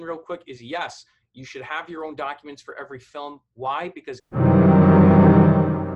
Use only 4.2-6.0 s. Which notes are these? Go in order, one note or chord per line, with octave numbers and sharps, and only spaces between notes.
F#2 C3 D#3 E3 F#3 G3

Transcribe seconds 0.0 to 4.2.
real quick, is yes. You should have your own documents for every film. Why? Because